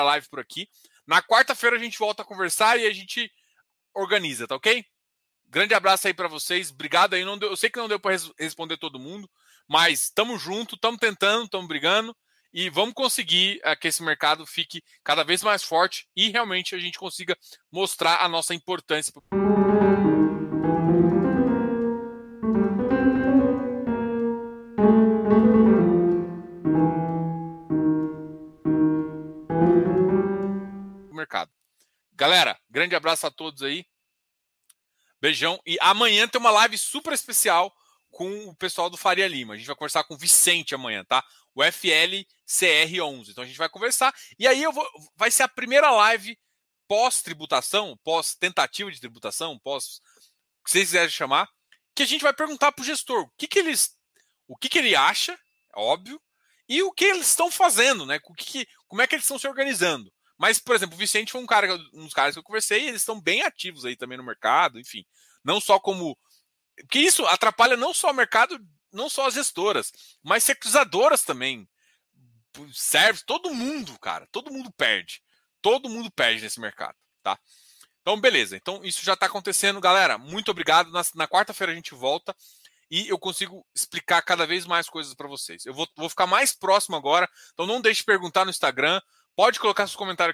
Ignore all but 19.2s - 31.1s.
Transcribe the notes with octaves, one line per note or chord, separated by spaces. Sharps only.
G3
G#3
G3
G#3
G3
D#3
D#3
E3
E3
F3
F3
G3
C4
B3
A#3
A3
G3
B3
C4
C4
C4
C#4
B3
A#3
G#3
A3
G#3
A3
B3
A3
G3
F3
D#3
E3
D#3
D#3
E3
F3
F#3
G3